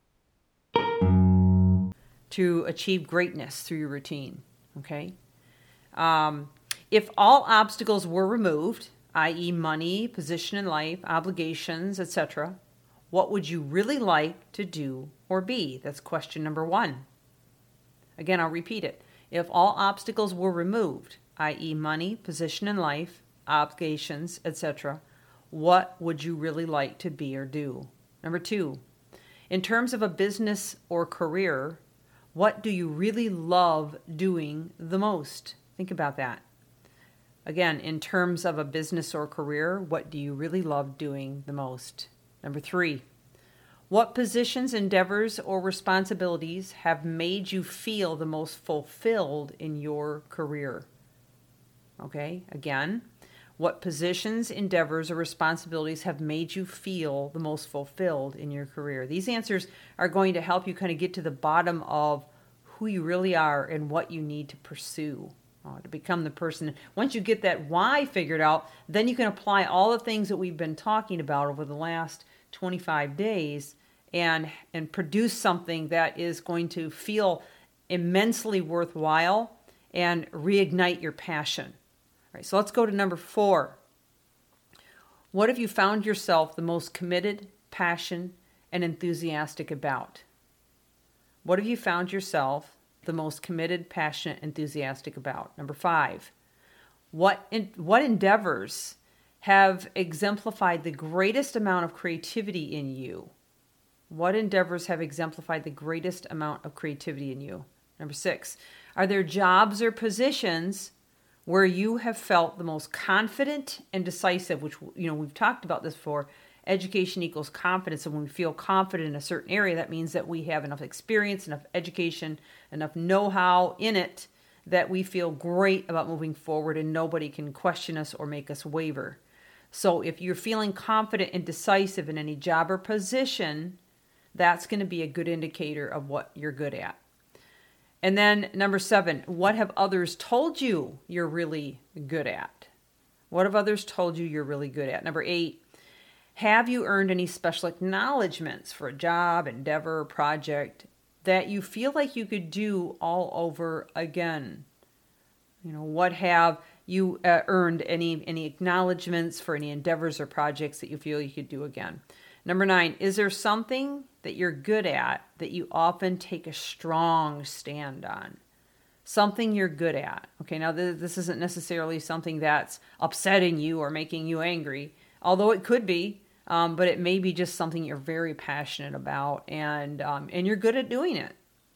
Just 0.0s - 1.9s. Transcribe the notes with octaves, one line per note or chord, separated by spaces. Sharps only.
A#4
F#2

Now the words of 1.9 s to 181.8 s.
to achieve greatness through your routine. Okay? Um, if all obstacles were removed, i.e., money, position in life, obligations, etc., what would you really like to do or be? That's question number one. Again, I'll repeat it. If all obstacles were removed, i.e., money, position in life, obligations, etc., what would you really like to be or do? Number two, in terms of a business or career, what do you really love doing the most? Think about that. Again, in terms of a business or career, what do you really love doing the most? Number three, what positions, endeavors, or responsibilities have made you feel the most fulfilled in your career? Okay, again, what positions, endeavors, or responsibilities have made you feel the most fulfilled in your career? These answers are going to help you kind of get to the bottom of who you really are and what you need to pursue uh, to become the person. Once you get that why figured out, then you can apply all the things that we've been talking about over the last 25 days and and produce something that is going to feel immensely worthwhile and reignite your passion so let's go to number four. What have you found yourself the most committed, passion, and enthusiastic about? What have you found yourself the most committed, passionate, enthusiastic about? Number five. What in, what endeavors have exemplified the greatest amount of creativity in you? What endeavors have exemplified the greatest amount of creativity in you? Number six. Are there jobs or positions where you have felt the most confident and decisive, which, you know, we've talked about this before. Education equals confidence. And when we feel confident in a certain area, that means that we have enough experience, enough education, enough know how in it that we feel great about moving forward and nobody can question us or make us waver. So if you're feeling confident and decisive in any job or position, that's going to be a good indicator of what you're good at. And then number seven, what have others told you you're really good at? What have others told you you're really good at? Number eight, have you earned any special acknowledgments for a job, endeavor, project that you feel like you could do all over again? You know, what have you uh, earned any any acknowledgments for any endeavors or projects that you feel you could do again? Number nine, is there something that you're good at that you often take a strong stand on? Something you're good at. Okay, now th- this isn't necessarily something that's upsetting you or making you angry, although it could be. um, but it may be just something you're very passionate about and, um, and you're good at doing it.